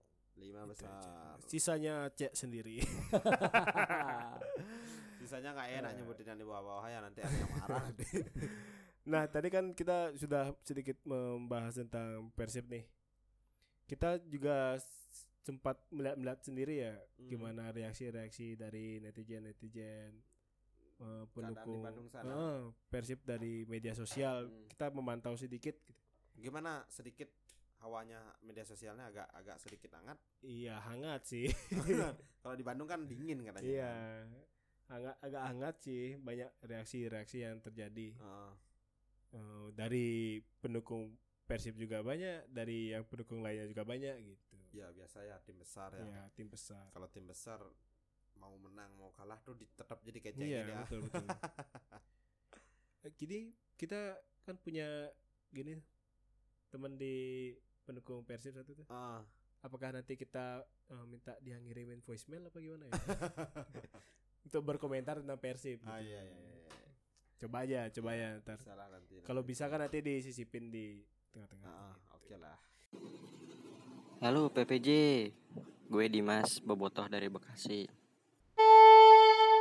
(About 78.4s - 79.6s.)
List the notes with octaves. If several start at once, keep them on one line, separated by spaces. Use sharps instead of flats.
A4